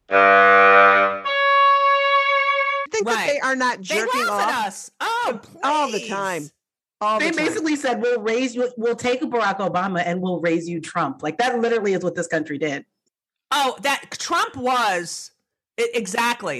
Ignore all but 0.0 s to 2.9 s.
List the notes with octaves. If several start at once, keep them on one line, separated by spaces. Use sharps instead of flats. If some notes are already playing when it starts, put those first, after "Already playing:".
G2
C#5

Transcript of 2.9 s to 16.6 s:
think that they are not They jerking laugh off at us. Oh, all the time? All the They time. basically said, we'll raise you, we'll take Barack Obama and we'll raise you Trump. Like that literally is what this country did. Oh, that Trump was it, exactly.